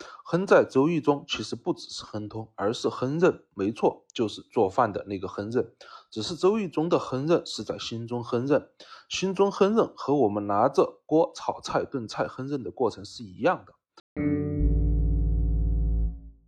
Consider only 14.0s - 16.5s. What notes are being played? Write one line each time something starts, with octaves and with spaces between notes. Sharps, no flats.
F#2 D3
A1